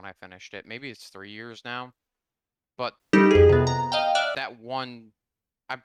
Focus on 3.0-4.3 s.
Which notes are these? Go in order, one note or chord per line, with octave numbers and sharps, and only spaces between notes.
G3 D#4 E4 G4 A4
F2 G#4
C3 B3
A#5
D#5 F5 G5
D5 E5 F6 F#6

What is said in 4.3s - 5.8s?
that one, I've